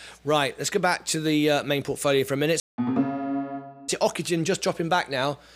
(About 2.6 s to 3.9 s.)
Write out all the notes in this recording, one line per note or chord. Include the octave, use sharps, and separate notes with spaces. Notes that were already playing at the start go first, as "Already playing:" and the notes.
B2
C3
C#3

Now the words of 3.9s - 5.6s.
See, Ocugen just dropping back now,